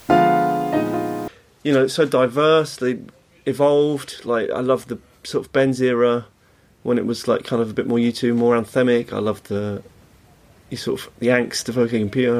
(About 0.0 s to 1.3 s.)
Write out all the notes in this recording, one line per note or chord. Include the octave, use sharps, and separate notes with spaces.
D3 F3 G#3 B3 F4 F5
A#2 F3 G#3 B3 D#4 D#5
F4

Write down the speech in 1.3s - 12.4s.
you know, it's so diverse. They evolved. Like I love the sort of Bends era when it was like kind of a bit more U2, more anthemic. I love the you sort of the angst of OK Computer.